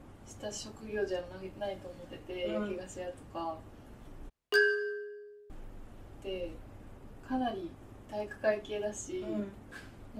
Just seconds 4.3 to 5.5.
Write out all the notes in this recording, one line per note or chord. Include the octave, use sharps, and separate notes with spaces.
G#4 G6 G#6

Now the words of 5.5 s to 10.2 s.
でかなり体育会系だし、うん。